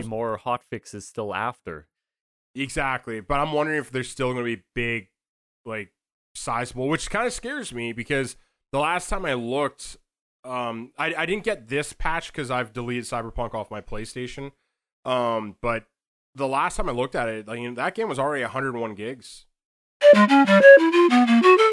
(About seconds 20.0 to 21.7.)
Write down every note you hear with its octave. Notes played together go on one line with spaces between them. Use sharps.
D5
G#3
C#4
G3
C#5
E4
F4
B3
A#3
F#4
A4